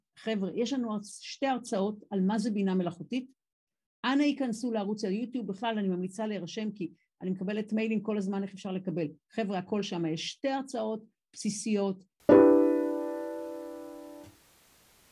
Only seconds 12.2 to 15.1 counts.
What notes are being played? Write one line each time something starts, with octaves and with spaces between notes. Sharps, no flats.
D4 E4 G4 B4